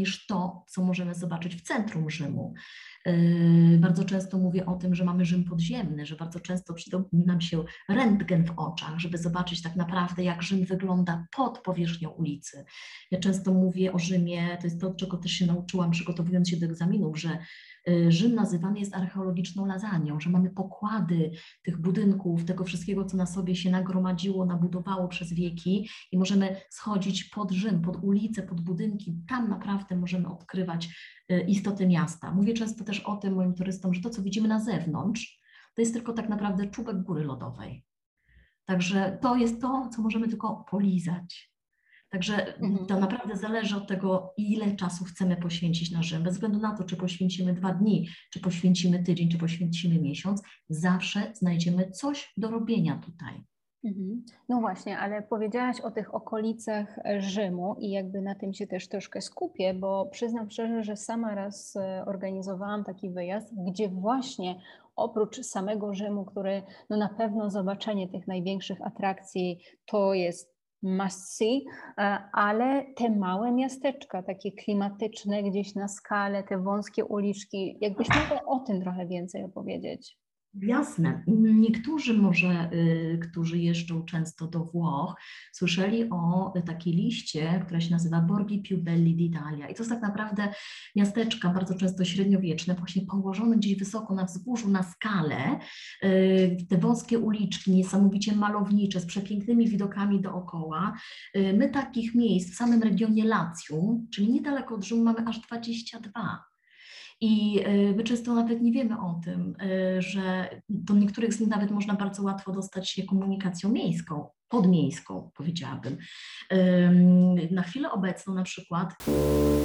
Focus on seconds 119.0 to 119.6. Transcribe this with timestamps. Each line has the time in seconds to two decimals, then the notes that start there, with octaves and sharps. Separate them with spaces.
119.07 D2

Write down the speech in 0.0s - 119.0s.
niż to, co możemy zobaczyć w centrum Rzymu. Y, bardzo często mówię o tym, że mamy Rzym podziemny, że bardzo często przydał nam się rentgen w oczach, żeby zobaczyć tak naprawdę, jak Rzym wygląda pod powierzchnią ulicy. Ja często mówię o Rzymie, to jest to, czego też się nauczyłam przygotowując się do egzaminów, że Rzym nazywany jest archeologiczną lasagną, że mamy pokłady tych budynków, tego wszystkiego, co na sobie się nagromadziło, nabudowało przez wieki i możemy schodzić pod Rzym, pod ulice, pod budynki. Tam naprawdę możemy odkrywać Y, istoty miasta. Mówię często też o tym moim turystom, że to, co widzimy na zewnątrz, to jest tylko tak naprawdę czubek góry lodowej. Także to jest to, co możemy tylko polizać. Także mhm. to naprawdę zależy od tego, ile czasu chcemy poświęcić na Rzym. Bez względu na to, czy poświęcimy dwa dni, czy poświęcimy tydzień, czy poświęcimy miesiąc, zawsze znajdziemy coś do robienia tutaj. Mhm. No właśnie, ale powiedziałaś o tych okolicach Rzymu i jakby na tym się też troszkę skupię, bo przyznam szczerze, że sama raz e, organizowałam taki wyjazd, gdzie właśnie oprócz samego Rzymu, który no na pewno zobaczenie tych największych atrakcji to jest see, e, ale te małe miasteczka, takie klimatyczne gdzieś na skalę, te wąskie uliczki, jakbyś mogła o tym trochę więcej opowiedzieć. Jasne. Niektórzy może, y, którzy jeżdżą często do Włoch, słyszeli o takiej liście, która się nazywa Borghi più belli d'Italia. I to jest tak naprawdę miasteczka, bardzo często średniowieczne, właśnie położone gdzieś wysoko na wzgórzu, na skalę. Y, te wąskie uliczki, niesamowicie malownicze, z przepięknymi widokami dookoła. Y, my takich miejsc w samym regionie Lacjum, czyli niedaleko od Rzymu, mamy aż 22. I e, my często nawet nie wiemy o tym, e, że do niektórych z nich nawet można bardzo łatwo dostać się komunikacją miejską, podmiejską, powiedziałabym. Na chwilę obecną na przykład